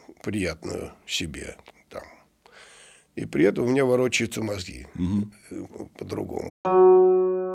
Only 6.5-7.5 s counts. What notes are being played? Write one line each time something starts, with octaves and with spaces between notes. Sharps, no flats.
F#3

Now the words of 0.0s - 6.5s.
приятную себе там. И при этом у меня ворочаются мозги угу. по-другому.